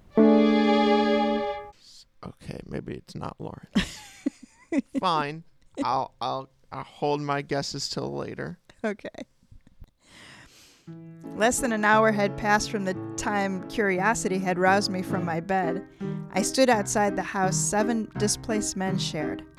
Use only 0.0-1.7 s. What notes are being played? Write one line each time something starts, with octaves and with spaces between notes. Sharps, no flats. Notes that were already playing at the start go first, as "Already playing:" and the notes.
A3 D4 G#4 D5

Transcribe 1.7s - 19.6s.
Okay, maybe it's not Lawrence. Fine. I'll I'll I'll hold my guesses till later. Okay. Less than an hour had passed from the time curiosity had roused me from my bed. I stood outside the house seven displaced men shared.